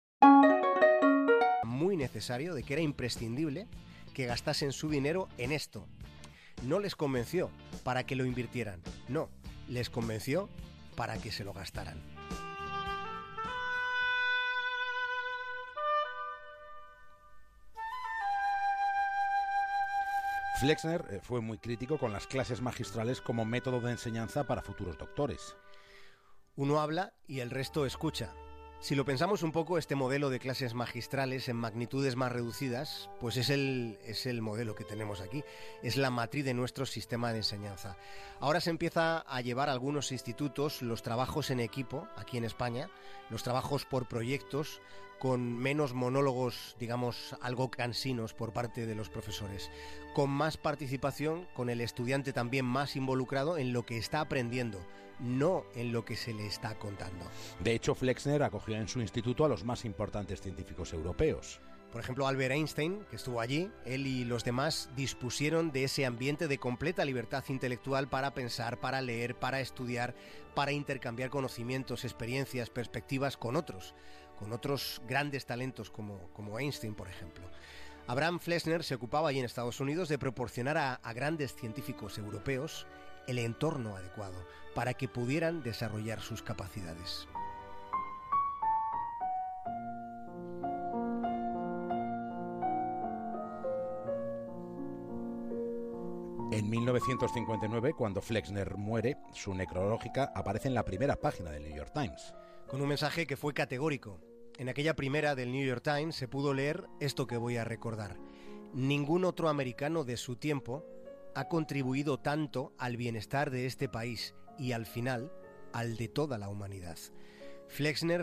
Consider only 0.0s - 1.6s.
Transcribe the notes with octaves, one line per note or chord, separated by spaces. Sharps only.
C#4 G#5
D#5
F#4
C#5
F#4
D#5
C#4 D#5
A#4
F#5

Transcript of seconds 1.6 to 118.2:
muy necesario, de que era imprescindible que gastasen su dinero en esto, no les convenció para que lo invirtieran, no, les convenció para que se lo gastaran. Flexner eh, fue muy crítico con las clases magistrales como método de enseñanza para futuros doctores. Uno habla y el resto escucha. Si lo pensamos un poco, este modelo de clases magistrales en magnitudes más reducidas, pues es el, es el modelo que tenemos aquí, es la matriz de nuestro sistema de enseñanza. Ahora se empieza a llevar a algunos institutos los trabajos en equipo, aquí en España, los trabajos por proyectos, con menos monólogos, digamos, algo cansinos por parte de los profesores, con más participación, con el estudiante también más involucrado en lo que está aprendiendo, no en lo que se le está contando. De hecho, Flexner acogió en su instituto a los más importantes científicos europeos. Por ejemplo, Albert Einstein, que estuvo allí, él y los demás dispusieron de ese ambiente de completa libertad intelectual para pensar, para leer, para estudiar, para intercambiar conocimientos, experiencias, perspectivas con otros, con otros grandes talentos como, como Einstein, por ejemplo. Abraham Flexner se ocupaba allí en Estados Unidos de proporcionar a, a grandes científicos europeos el entorno adecuado para que pudieran desarrollar sus capacidades. En 1959, cuando Flexner muere, su necrológica aparece en la primera página del New York Times. Con un mensaje que fue categórico. En aquella primera del New York Times se pudo leer esto que voy a recordar. Ningún otro americano de su tiempo ha contribuido tanto al bienestar de este país y al final al de toda la humanidad. Flexner